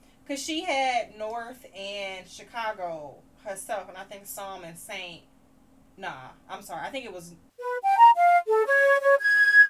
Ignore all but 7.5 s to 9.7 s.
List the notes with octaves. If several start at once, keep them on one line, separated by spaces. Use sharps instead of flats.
B4
G5
A#5
F5
A4
C#5
C#5
G#6